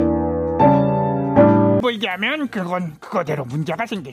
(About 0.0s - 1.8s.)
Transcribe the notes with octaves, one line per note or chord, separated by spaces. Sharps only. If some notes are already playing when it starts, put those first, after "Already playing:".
Already playing: E2 E3 A#3 D4
C#3 G3 C#4 A5
A2 G3 D4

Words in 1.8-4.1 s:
보이게 하면 그건 그거대로 문제가 생길